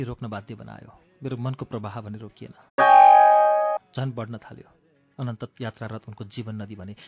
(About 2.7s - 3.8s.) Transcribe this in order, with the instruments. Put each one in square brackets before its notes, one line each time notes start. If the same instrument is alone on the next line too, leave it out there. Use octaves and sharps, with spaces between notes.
[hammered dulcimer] C#5 D#5 G5 G#5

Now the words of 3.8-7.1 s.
झन् बढ्न थाल्यो। अनन्त यात्रारत उनको जीवन नदी भने